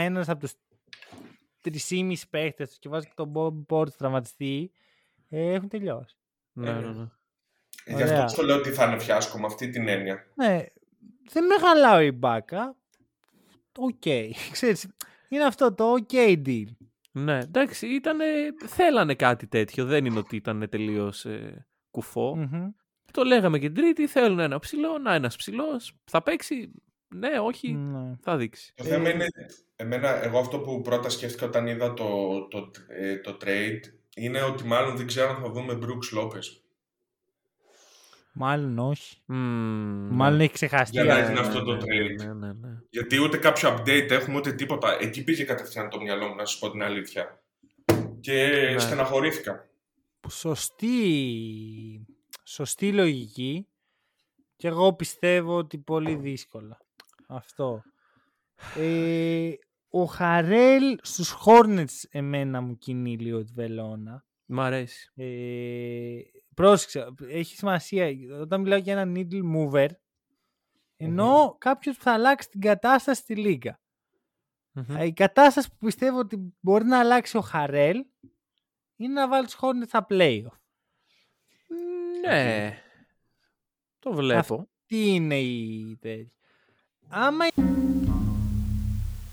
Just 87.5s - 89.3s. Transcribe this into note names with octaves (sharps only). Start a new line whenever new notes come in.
C2 F#3 C4 C#4
D1 G#2